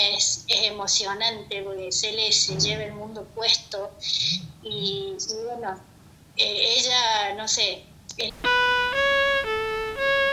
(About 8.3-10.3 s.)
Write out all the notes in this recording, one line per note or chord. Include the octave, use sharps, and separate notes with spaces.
B4
C#5
A4
C#5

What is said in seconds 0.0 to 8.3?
es, emocionante porque Cele se lleva el mundo puesto y, bueno, eh, ella, no sé, es